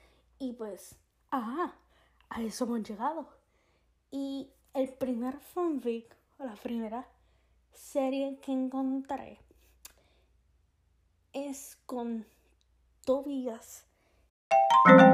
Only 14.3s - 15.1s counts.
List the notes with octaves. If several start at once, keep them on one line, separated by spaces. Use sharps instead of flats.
E5 G5
A#5 C6
F3 G3 G#3 C4 C#4 C5
G#3 C5 G5